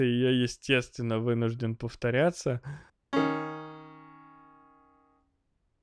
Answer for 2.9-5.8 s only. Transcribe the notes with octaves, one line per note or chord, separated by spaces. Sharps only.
D#3 C#4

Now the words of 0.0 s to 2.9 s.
и я, естественно, вынужден повторяться,